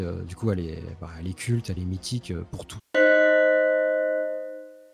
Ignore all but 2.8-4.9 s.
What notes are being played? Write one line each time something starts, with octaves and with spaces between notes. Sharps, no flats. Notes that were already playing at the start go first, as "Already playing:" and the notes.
D#4 C5 D#5 F#6 B6